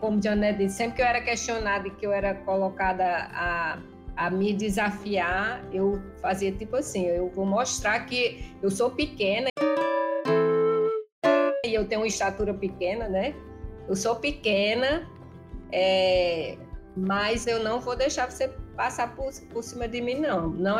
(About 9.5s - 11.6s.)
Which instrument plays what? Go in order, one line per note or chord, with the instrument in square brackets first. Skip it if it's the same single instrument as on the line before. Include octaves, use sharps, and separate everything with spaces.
[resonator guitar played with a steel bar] D#4 D5 [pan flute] C#5
[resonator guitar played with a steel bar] E4 D5
[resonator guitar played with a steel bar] E3 C4 [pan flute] A4
[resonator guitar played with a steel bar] D4 F4 E5 [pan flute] C#5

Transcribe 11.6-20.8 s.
e eu tenho uma estatura pequena, né? Eu sou pequena, é, mas eu não vou deixar você passar por, por cima de mim, não. Não